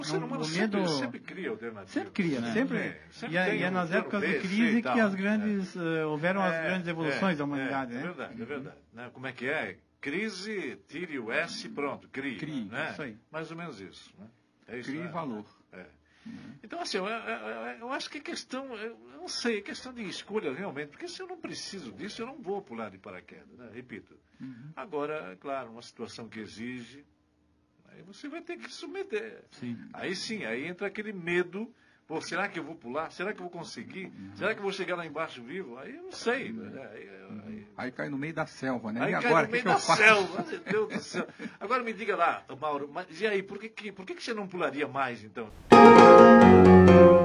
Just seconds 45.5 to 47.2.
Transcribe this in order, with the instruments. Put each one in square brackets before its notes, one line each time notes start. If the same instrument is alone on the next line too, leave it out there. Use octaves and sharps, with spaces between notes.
[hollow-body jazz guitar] A#3 G#4
A#4
F3 G#4
A#3
F#2
F#2
F3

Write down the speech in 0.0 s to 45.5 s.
O ser Não- humano o sempre, medo- sempre cria alternativas. Sempre cria, né? sempre. É, sempre e, é, e é nas épocas B, de crise tal. que as grandes, eh, houveram as É, grandes é, evoluções da é, humanidade, É, né? verdade, é verdade. Né? Como é que é? Crise, tire o S, pronto, crie. Crie, né? isso aí. Mais ou menos isso. Né? É isso, Crie né? valor. É. Então, assim, eu, eu- eu- acho que é questão, eu não sei, é questão de escolha realmente, porque se eu não preciso disso, eu não vou pular de paraquedas, né? repito. Agora, é claro, uma situação que exige, aí você vai ter que submeter. Sim. Aí sim, aí entra aquele medo, pô, será que eu vou pular? Será que eu vou conseguir? Será que eu vou chegar lá embaixo vivo? Aí eu não sei. né? Aí- aí- Aí cai no meio da selva, né? Aí e cai agora, no que, meio que eu da faço? selva, meu Deus do céu. Agora me diga lá, Mauro, mas e aí, por que, que, por que, que você não pularia mais então?